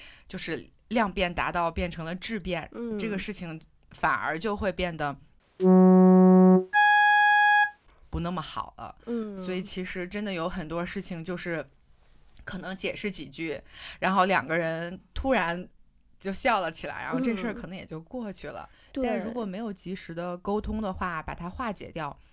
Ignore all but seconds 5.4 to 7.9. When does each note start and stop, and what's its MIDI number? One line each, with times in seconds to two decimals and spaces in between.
5.62 6.55 54
6.73 7.63 80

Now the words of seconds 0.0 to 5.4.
就是量变达到变成了质变，这个事情反而就会变得